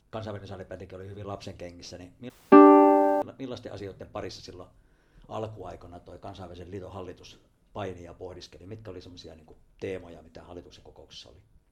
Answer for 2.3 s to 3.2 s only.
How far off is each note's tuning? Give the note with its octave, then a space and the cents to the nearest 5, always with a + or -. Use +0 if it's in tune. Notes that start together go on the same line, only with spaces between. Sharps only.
D4 +0 G4 +0